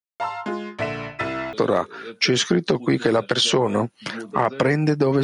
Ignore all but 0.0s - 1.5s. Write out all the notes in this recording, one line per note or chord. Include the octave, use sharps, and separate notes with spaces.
F5 A5 A#5 C6 E6
G#3 F4
A#1 D3 E5 B6 E7
C2 E4 E6 A6 B6 D#7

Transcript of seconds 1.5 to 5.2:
Torah. C'è scritto qui che la persona apprende dove